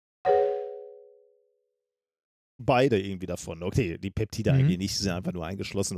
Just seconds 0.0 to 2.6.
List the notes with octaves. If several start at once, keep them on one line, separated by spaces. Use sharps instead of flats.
G#4 B4 C#5 F#5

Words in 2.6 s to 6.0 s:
beide irgendwie davon. Okay, die Peptide mhm. eigentlich nicht, sie sind einfach nur eingeschlossen